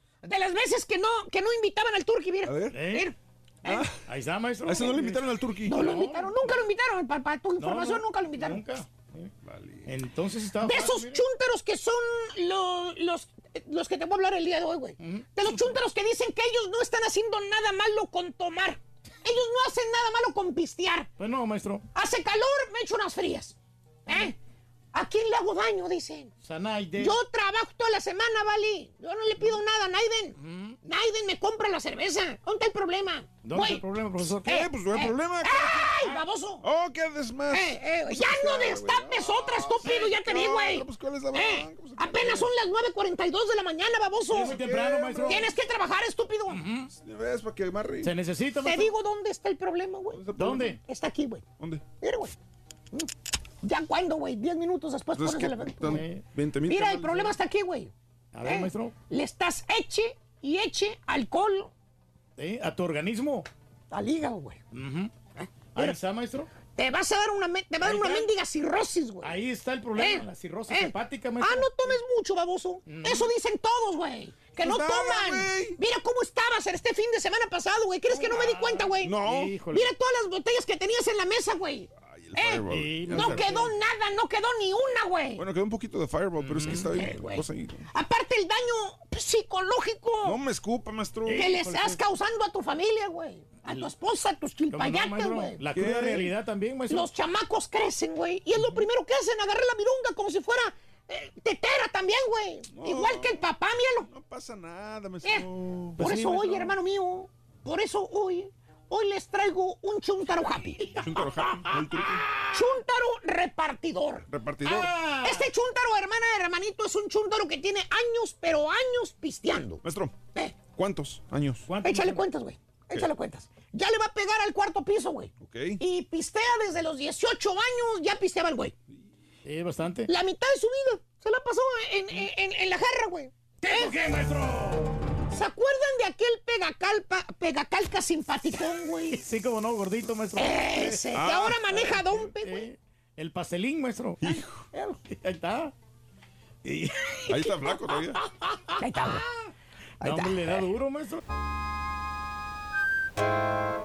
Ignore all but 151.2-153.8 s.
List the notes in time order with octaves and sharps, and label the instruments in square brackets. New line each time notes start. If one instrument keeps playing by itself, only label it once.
[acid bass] D2 [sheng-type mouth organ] G#5 D#6 [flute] C6
[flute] G6
[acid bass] G#2 [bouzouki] G#3 A3 [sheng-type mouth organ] E4 C5 F5 [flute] G5